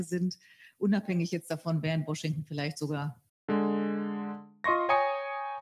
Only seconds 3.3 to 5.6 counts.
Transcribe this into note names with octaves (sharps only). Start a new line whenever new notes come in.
D3 G#3
F4 D#5 C6 C#6 A#6
C#5 G5 G#5 A#5 D#6 C#7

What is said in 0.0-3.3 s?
sind, unabhängig jetzt davon, wer in Washington vielleicht sogar